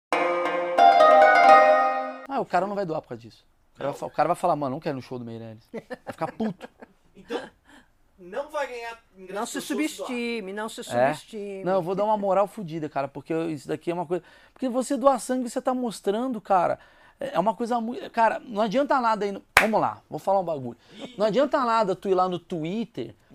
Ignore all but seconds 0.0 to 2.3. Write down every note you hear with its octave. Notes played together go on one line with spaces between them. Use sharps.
F3
F3
C4 F5
F5
D#5
C4
F#5
F5
C4
D#5